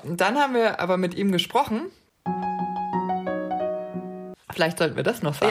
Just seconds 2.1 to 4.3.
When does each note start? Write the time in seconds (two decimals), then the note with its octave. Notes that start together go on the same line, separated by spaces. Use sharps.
2.26 F#3 G#5
2.42 G#5
2.59 F#3 G#5
2.76 G#5
2.93 F#3 A#5
3.09 F#5
3.27 D#4 C#5
3.51 F#5
3.60 F#4 D#5
3.94 F#3